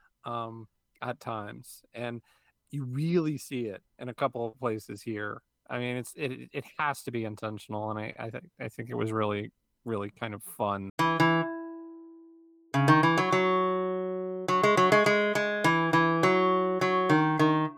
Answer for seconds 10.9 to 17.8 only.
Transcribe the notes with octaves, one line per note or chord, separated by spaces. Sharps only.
E3
E3
C#3
D#3
E3
F#3
F#3
F#3
G#3
F#3
G#3
G#3
G#3
E3
E3
F#3
F#3
D#3
D#3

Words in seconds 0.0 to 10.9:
um, at times, and you really see it in a couple of places here. I mean, it's it it has to be intentional, and I I, th- I think it was really really kind of fun